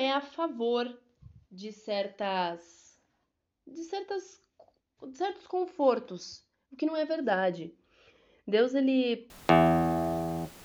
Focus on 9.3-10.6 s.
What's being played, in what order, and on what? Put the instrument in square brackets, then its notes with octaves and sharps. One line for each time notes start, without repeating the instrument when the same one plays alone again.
[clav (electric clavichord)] E2